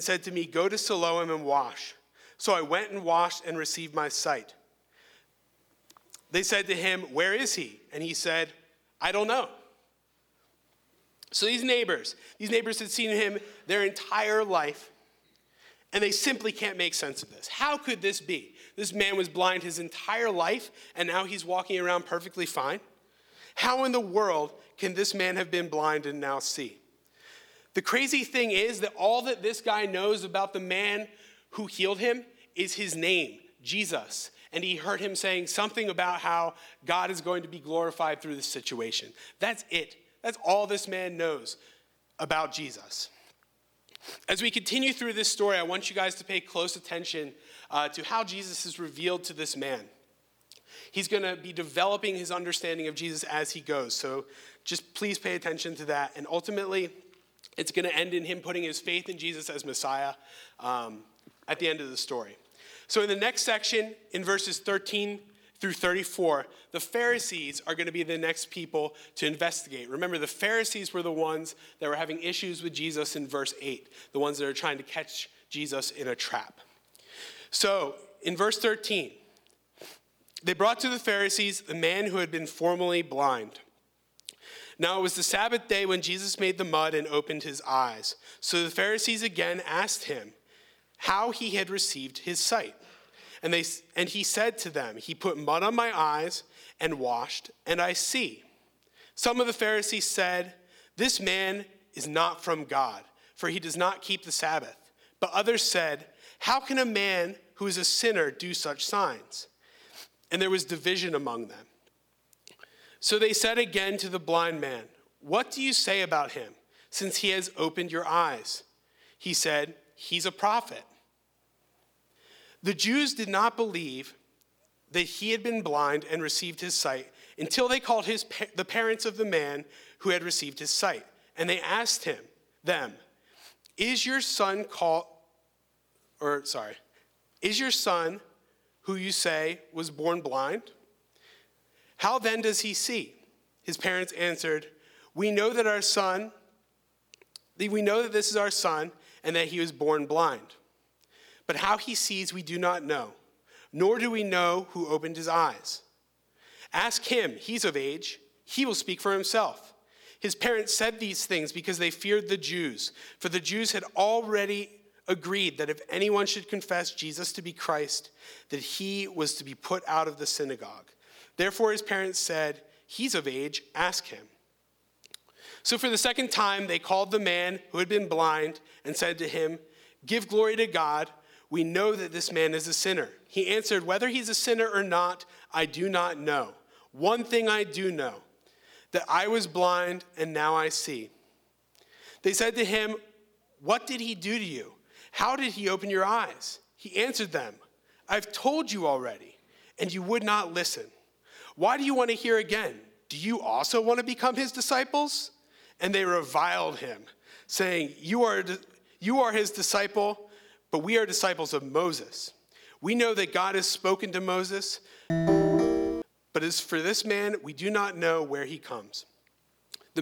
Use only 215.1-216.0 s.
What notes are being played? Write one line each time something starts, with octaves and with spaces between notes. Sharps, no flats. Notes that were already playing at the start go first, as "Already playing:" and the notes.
Already playing: E3
G3 E4
D#4
E4
A#3